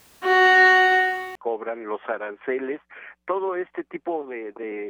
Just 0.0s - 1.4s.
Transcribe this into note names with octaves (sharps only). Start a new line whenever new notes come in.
F#4